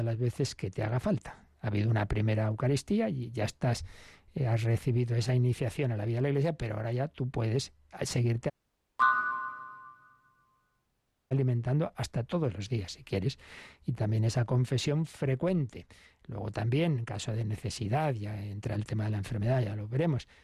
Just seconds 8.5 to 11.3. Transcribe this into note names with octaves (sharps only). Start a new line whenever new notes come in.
C6 D6 D#6 F#6